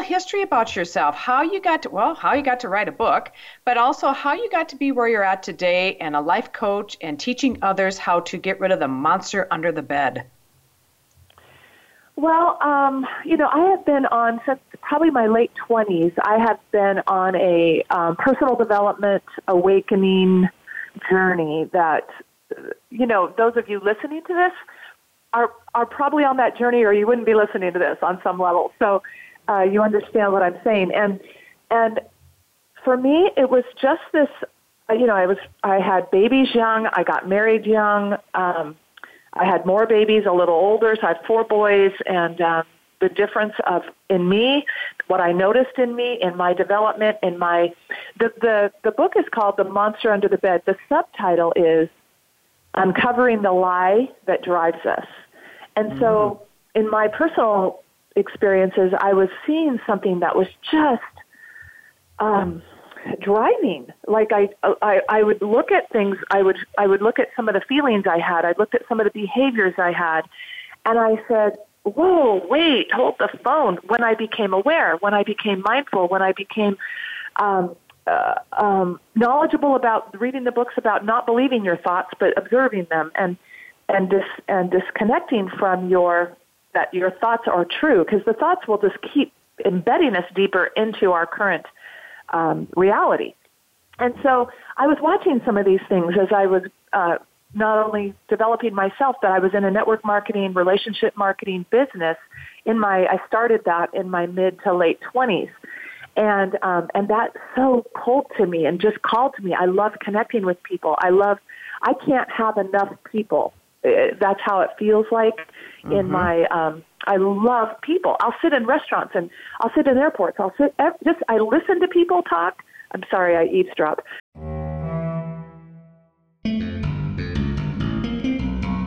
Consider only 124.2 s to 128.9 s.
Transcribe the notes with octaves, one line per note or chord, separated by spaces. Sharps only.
D#2
E3
A3
F2
G1
F2
C#2
G1
A1
A#3
C4
B1
B1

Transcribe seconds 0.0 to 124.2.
history about yourself, how you got to, well, how you got to write a book, but also how you got to be where you're at today and a life coach and teaching others how to get rid of the monster under the bed. Well, um, you know, I have been on since probably my late 20s. I have been on a um, personal development awakening journey that you know, those of you listening to this are are probably on that journey, or you wouldn't be listening to this on some level. So uh, you understand what I'm saying, and and for me, it was just this. You know, I was I had babies young. I got married young. Um, I had more babies, a little older. So I had four boys, and um, the difference of in me, what I noticed in me, in my development, in my the the the book is called The Monster Under the Bed. The subtitle is uncovering the lie that drives us. And so, mm-hmm. in my personal experiences, I was seeing something that was just um, driving. Like I, I, I would look at things. I would, I would look at some of the feelings I had. I looked at some of the behaviors I had, and I said, "Whoa, wait, hold the phone." When I became aware, when I became mindful, when I became um, uh, um, knowledgeable about reading the books about not believing your thoughts but observing them and and dis, and disconnecting from your that your thoughts are true because the thoughts will just keep embedding us deeper into our current um, reality. And so I was watching some of these things as I was uh, not only developing myself, but I was in a network marketing, relationship marketing business. In my, I started that in my mid to late twenties, and um, and that so pulled to me and just called to me. I love connecting with people. I love. I can't have enough people. Uh, that's how it feels like mm-hmm. in my. Um, I love people. I'll sit in restaurants and I'll sit in airports. I'll sit just. I listen to people talk. I'm sorry, I eavesdrop.